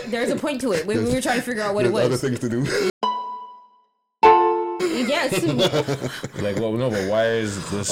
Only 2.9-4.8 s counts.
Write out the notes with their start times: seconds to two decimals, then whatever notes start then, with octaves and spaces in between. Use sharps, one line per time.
3.03 B5
4.23 F4 A4 F#5 A5